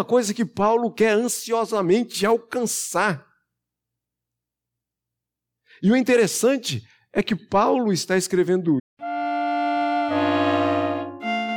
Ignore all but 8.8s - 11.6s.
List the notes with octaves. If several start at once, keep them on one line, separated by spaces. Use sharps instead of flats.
D4 F5
G2 C#4 F4 D#5
A3 F5